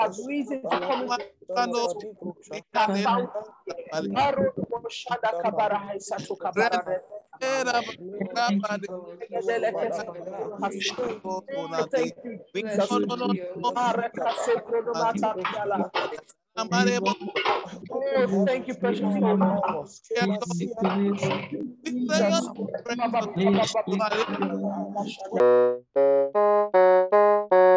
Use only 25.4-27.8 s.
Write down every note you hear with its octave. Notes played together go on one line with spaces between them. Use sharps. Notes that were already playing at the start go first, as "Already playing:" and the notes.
Already playing: B2
C#3
G#3
F#3
G#3
F#3